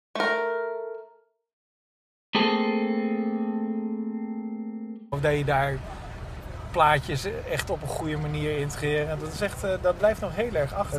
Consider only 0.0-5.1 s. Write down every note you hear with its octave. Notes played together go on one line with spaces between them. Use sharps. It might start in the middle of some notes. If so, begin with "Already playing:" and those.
A3 A#4
A3 A#3 C4 G#4 A4